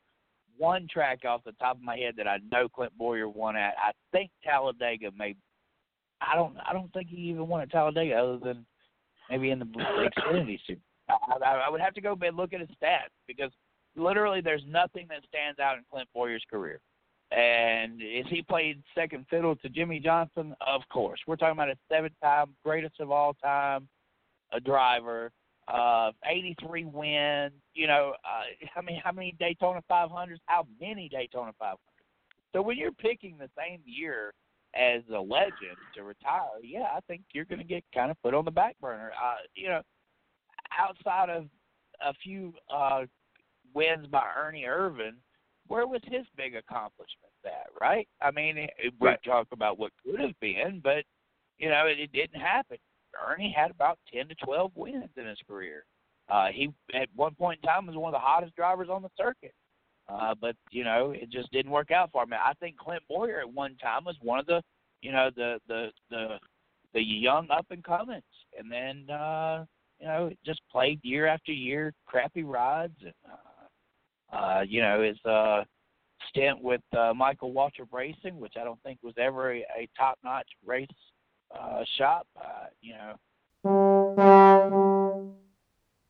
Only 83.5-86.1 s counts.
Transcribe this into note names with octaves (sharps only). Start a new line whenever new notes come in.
G3
G3
G3